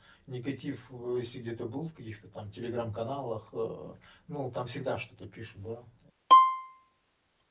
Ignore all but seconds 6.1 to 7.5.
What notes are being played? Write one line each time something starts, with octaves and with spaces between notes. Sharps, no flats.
C6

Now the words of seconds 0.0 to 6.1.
негатив, если где-то был в каких-то там телеграм-каналах, э, ну, там всегда что-то пишут, да.